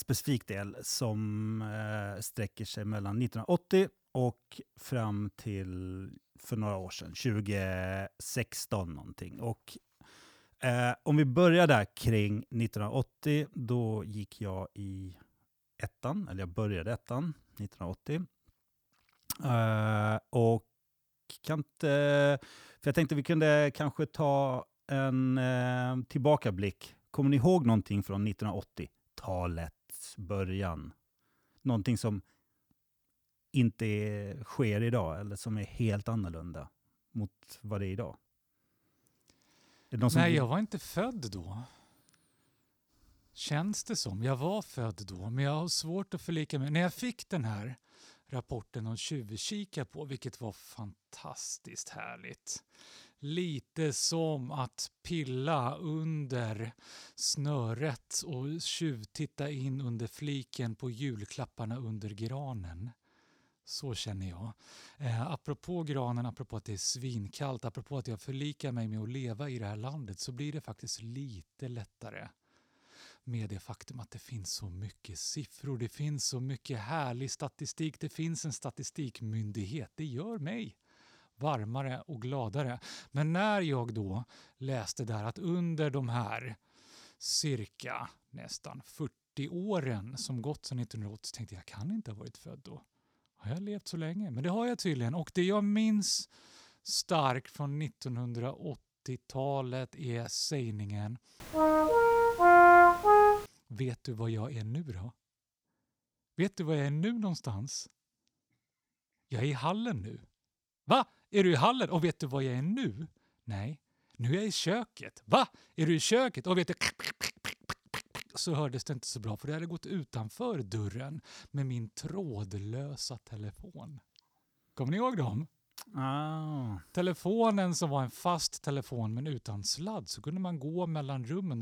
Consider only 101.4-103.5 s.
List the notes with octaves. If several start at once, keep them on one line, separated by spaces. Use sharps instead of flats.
D#4
A#4
F4
G#4